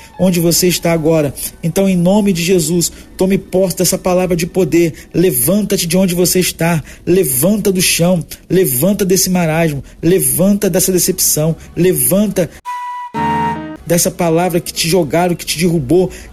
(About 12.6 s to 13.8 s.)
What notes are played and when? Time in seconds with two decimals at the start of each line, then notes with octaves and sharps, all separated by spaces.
12.66 B5
13.14 E2 D3 A3 A#5
13.56 D#4